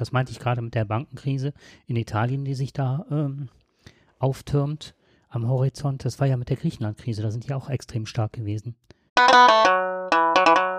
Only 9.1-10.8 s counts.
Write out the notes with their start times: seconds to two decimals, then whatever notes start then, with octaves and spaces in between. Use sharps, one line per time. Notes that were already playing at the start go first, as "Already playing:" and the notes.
9.17 B3
9.28 C4
9.33 B3
9.48 A3
9.65 F#3
10.12 E3
10.36 F#3
10.46 E3
10.56 F#3